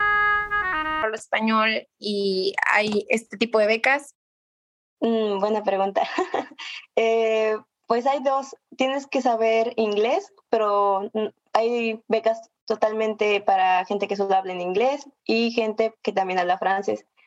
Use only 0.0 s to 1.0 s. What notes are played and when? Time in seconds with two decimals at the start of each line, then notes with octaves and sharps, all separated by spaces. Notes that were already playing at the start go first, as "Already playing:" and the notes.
Already playing: G#4
0.51 G#4
0.62 F#4
0.73 D#4
0.84 D#4